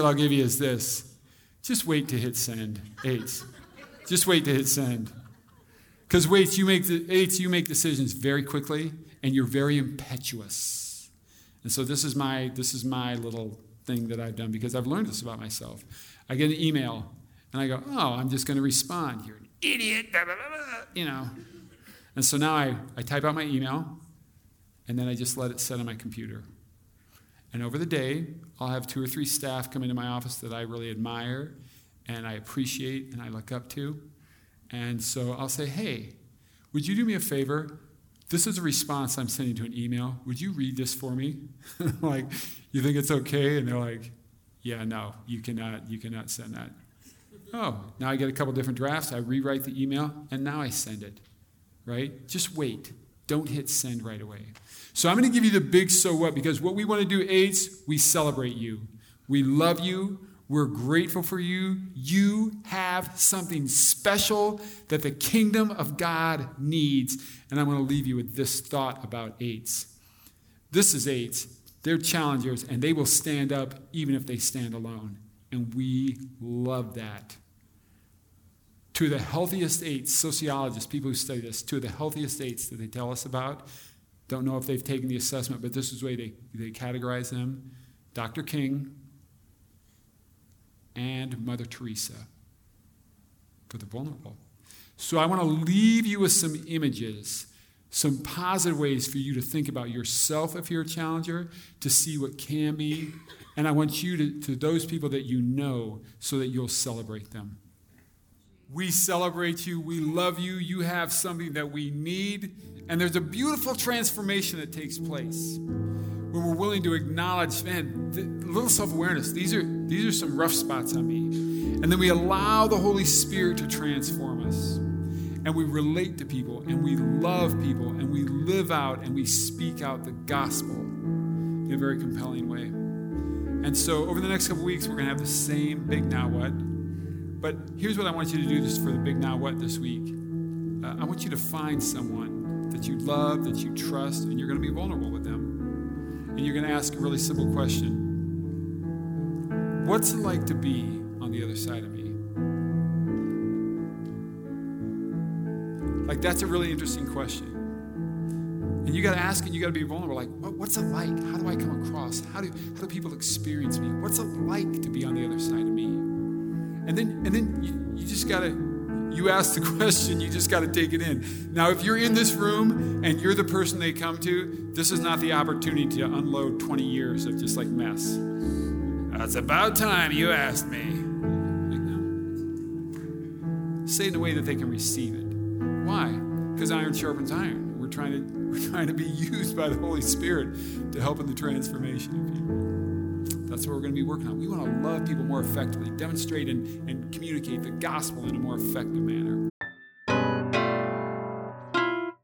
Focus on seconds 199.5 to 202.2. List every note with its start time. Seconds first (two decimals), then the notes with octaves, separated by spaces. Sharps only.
199.61 A6
200.08 G2 B2 G#3 C#4 B4
200.53 G3 A3 F4
201.74 E4 F4